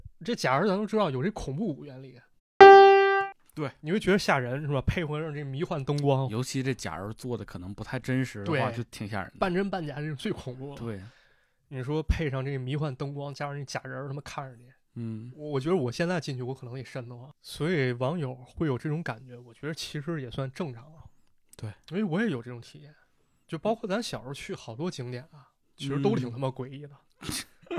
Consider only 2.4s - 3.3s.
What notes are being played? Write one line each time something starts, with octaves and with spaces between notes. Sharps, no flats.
G4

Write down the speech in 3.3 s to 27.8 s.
对，你会觉得吓人是吧？配合上这迷幻灯光，尤其这假人做的可能不太真实的话，对就挺吓人的。半真半假，这是最恐怖的。对，你说配上这个迷幻灯光，加上这假人儿，他妈看着你，嗯，我我觉得我现在进去，我可能也瘆得慌。所以网友会有这种感觉，我觉得其实也算正常了。对，因为我也有这种体验，就包括咱小时候去好多景点啊，其实都挺嗯他妈诡异的。